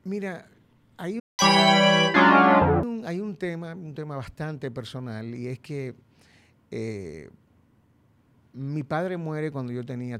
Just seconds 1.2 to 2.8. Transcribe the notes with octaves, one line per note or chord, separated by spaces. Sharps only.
E3 G3 C#5 G5 B5
F#3 G#3 C#4 D4 F4
F2 D3